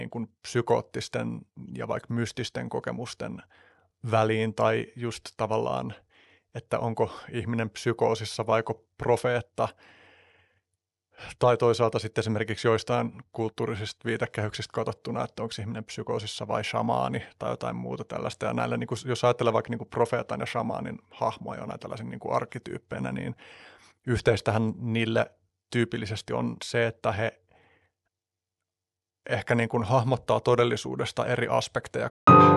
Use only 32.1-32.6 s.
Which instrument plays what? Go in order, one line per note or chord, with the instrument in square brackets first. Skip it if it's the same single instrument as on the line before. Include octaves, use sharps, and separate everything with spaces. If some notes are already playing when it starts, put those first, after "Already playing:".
[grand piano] G2 D3 F3 D#6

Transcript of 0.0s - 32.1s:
niin kuin psykoottisten ja vaikka mystisten kokemusten väliin tai just tavallaan, että onko ihminen psykoosissa vaiko profeetta tai toisaalta sitten esimerkiksi joistain kulttuurisista viitekehyksistä katsottuna, että onko ihminen psykoosissa vai shamaani tai jotain muuta tällaista. Ja näillä, niin kuin, jos ajattelee vaikka niin kuin profeetan ja shamaanin hahmoja jonain tällaisen niin arkkityyppeinä, niin yhteistähän niille tyypillisesti on se, että he ehkä niin kuin hahmottaa todellisuudesta eri aspekteja